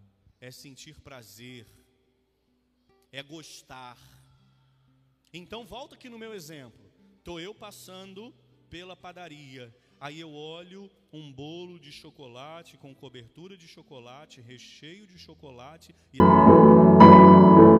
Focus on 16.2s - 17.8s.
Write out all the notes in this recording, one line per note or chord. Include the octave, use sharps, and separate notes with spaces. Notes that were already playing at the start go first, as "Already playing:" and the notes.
Already playing: F#2 E3 A3 B5
F#2 E3 A3
F#2 E3 A3 B5
E3 A3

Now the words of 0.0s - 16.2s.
É sentir prazer, é gostar. Então, volta aqui no meu exemplo. Estou eu passando pela padaria. Aí eu olho um bolo de chocolate com cobertura de chocolate, recheio de chocolate e